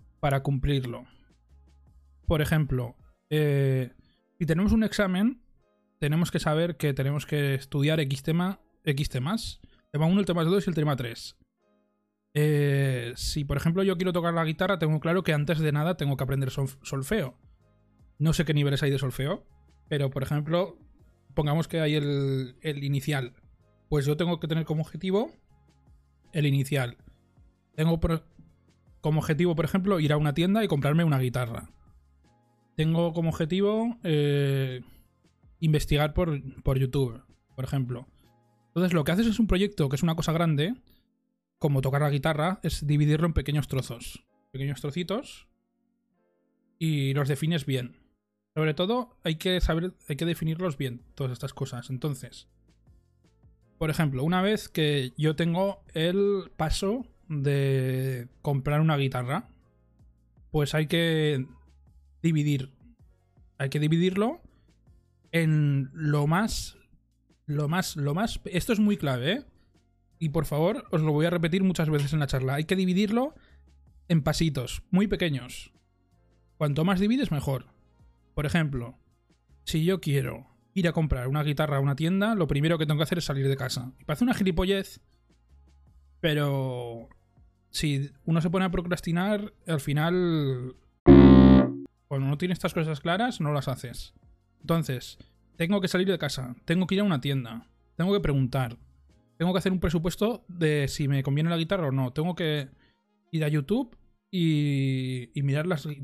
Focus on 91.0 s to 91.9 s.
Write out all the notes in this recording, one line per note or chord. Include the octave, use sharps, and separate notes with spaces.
C2 C#4 F4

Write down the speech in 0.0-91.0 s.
para cumplirlo. Por ejemplo, eh, si tenemos un examen, tenemos que saber que tenemos que estudiar X tema, X temas. Tema 1, el tema 2 y el tema 3. Eh, si, por ejemplo, yo quiero tocar la guitarra, tengo claro que antes de nada tengo que aprender solfeo. No sé qué niveles hay de solfeo, pero por ejemplo, pongamos que hay el, inicial. Pues yo tengo que tener como objetivo el inicial. Tengo como objetivo, por ejemplo, ir a una tienda y comprarme una guitarra. Tengo como objetivo eh, investigar por, por YouTube, por ejemplo. Entonces, lo que haces es un proyecto que es una cosa grande, como tocar la guitarra, es dividirlo en pequeños trozos. Pequeños trocitos. Y los defines bien. Sobre todo hay que saber, hay que definirlos bien, todas estas cosas. Entonces, por ejemplo, una vez que yo tengo el paso de comprar una guitarra, pues hay que dividir, hay que dividirlo en lo más, lo más, lo más, esto es muy clave, ¿eh? Y por favor, os lo voy a repetir muchas veces en la charla, hay que dividirlo en pasitos muy pequeños. Cuanto más divides, mejor. Por ejemplo, si yo quiero ir a comprar una guitarra a una tienda, lo primero que tengo que hacer es salir de casa. Y parece una gilipollez, pero si uno se pone a procrastinar, al final,